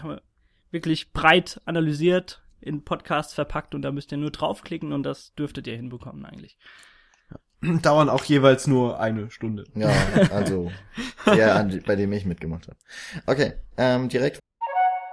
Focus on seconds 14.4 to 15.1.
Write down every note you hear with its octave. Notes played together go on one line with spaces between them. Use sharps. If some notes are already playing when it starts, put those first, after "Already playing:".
A#5
C#5
F#5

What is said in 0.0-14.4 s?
haben wir wirklich breit analysiert, in Podcasts verpackt und da müsst ihr nur draufklicken und das dürftet ihr hinbekommen eigentlich. Dauern auch jeweils nur eine Stunde. Ja, also der, bei dem ich mitgemacht habe. Okay, ähm, direkt